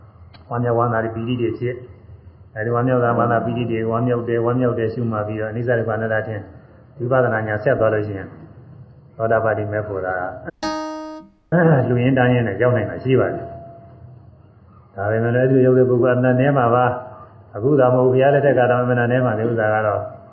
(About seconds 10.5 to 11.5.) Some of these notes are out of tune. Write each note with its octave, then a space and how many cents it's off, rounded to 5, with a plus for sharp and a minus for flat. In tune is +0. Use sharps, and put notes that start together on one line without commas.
D#4 +0 G#5 +0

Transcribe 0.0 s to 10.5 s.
ဝမ်းမြောက်ဝမ်းသာပီတိတွေဖြစ်အဲဒီဝမ်းမြောက်တာဝမ်းသာပီတိတွေဝမ်းမြောက်တယ်ဝမ်းမြောက်တယ်ရှုမှပြီးတော့အနိစ္စဒုက္ခအနတ္တချင်းဝိပဿနာညာဆက်သွားလို့ရှိရင်သောတာပတိမေဖို့တာ